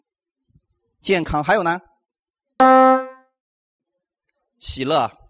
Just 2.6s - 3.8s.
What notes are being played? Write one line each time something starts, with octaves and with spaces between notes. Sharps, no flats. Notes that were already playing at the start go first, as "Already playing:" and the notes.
Already playing: C4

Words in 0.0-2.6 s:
健康，还有呢？